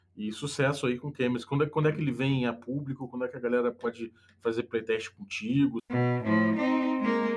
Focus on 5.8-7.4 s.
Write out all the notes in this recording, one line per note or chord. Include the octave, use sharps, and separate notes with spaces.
B2
A2 F3
C4 D#4
G#3 A#3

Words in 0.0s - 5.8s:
E sucesso aí com o Kemet. Quando é, quando é que ele vem a público? Quando é que a galera pode fazer playtest contigo?